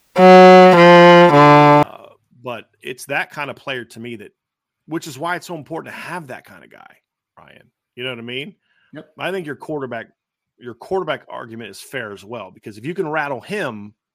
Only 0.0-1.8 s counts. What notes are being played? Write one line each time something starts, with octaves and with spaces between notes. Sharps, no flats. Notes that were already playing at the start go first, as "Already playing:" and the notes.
F#3
F3
D3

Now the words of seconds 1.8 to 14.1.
Uh, but it's that kind of player to me that, which is why it's so important to have that kind of guy, Ryan. You know what I mean? Yep. I think your quarterback, your quarterback argument is fair as well because if you can rattle him,